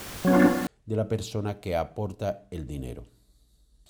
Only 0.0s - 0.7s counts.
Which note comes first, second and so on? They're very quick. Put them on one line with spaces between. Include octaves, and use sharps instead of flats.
F#3 C#4 B3 F4 D4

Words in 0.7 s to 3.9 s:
de la persona que aporta el dinero.